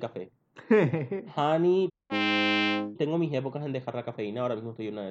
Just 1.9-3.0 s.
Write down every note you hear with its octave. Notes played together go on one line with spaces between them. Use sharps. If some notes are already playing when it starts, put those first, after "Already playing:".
G#2 C4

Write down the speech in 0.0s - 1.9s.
café. Honey,